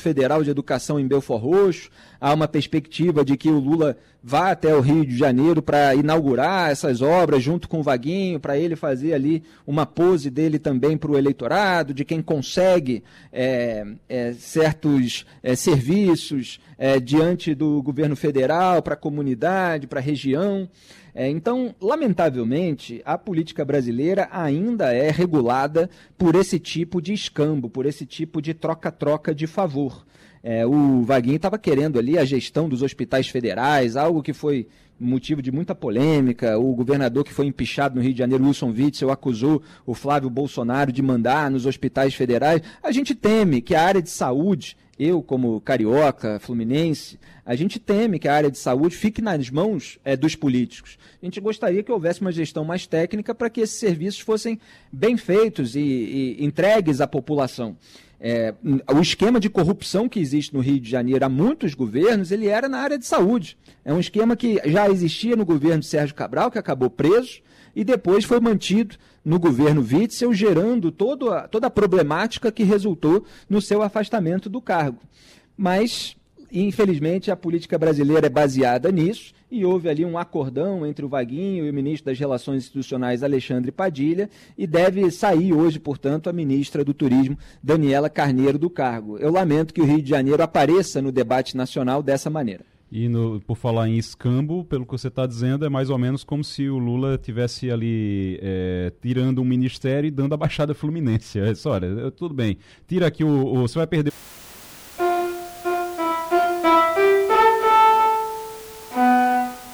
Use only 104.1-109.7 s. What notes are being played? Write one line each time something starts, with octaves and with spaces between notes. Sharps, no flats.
F4
F4
E4
F4
E4
G4
A4
A4
B3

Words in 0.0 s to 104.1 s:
Federal de Educação em Belfor Roxo. Há uma perspectiva de que o Lula vá até o Rio de Janeiro para inaugurar essas obras junto com o Vaguinho, para ele fazer ali uma pose dele também para o eleitorado, de quem consegue é, é, certos é, serviços é, diante do governo federal, para a comunidade, para a região. É, então, lamentavelmente, a política brasileira ainda é regulada por esse tipo de escambo, por esse tipo de troca-troca de favor. É, o Vaguinho estava querendo ali a gestão dos hospitais federais, algo que foi motivo de muita polêmica. O governador que foi empichado no Rio de Janeiro, Wilson Witzel, acusou o Flávio Bolsonaro de mandar nos hospitais federais. A gente teme que a área de saúde eu, como carioca, fluminense, a gente teme que a área de saúde fique nas mãos é, dos políticos. A gente gostaria que houvesse uma gestão mais técnica para que esses serviços fossem bem feitos e, e entregues à população. É, o esquema de corrupção que existe no Rio de Janeiro há muitos governos, ele era na área de saúde. É um esquema que já existia no governo de Sérgio Cabral, que acabou preso, e depois foi mantido no governo Witzel, gerando todo a, toda a problemática que resultou no seu afastamento do cargo. Mas infelizmente, a política brasileira é baseada nisso, e houve ali um acordão entre o Vaguinho e o ministro das Relações Institucionais, Alexandre Padilha, e deve sair hoje, portanto, a ministra do Turismo, Daniela Carneiro, do cargo. Eu lamento que o Rio de Janeiro apareça no debate nacional dessa maneira. E no, por falar em escambo, pelo que você está dizendo, é mais ou menos como se o Lula tivesse ali é, tirando um ministério e dando a Baixada Fluminense. É, olha, tudo bem, tira aqui o, o, Você vai perder